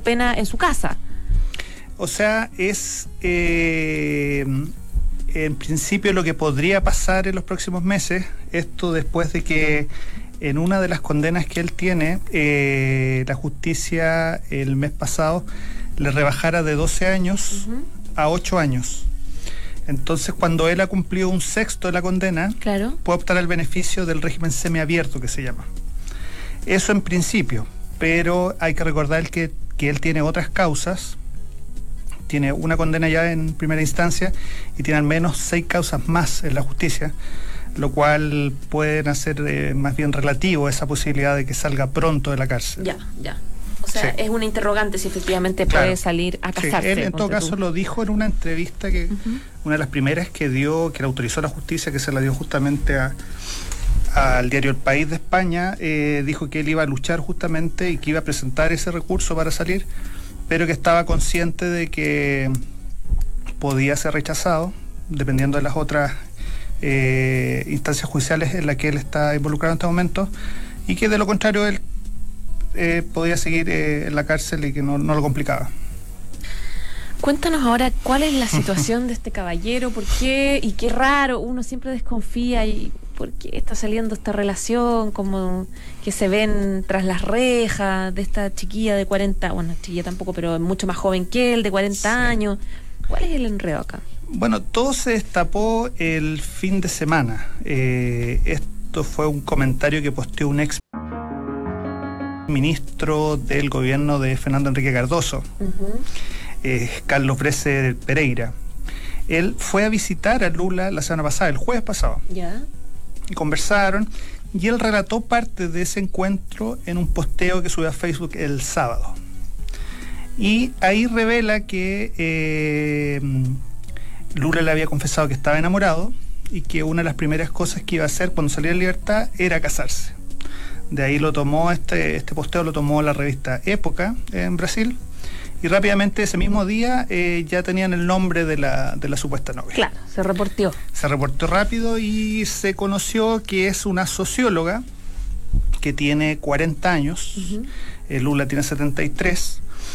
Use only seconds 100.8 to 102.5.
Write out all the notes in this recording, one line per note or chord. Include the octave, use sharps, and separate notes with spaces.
D#2
A#3
C#3
C#3
F#2
C#4
C#4
C#4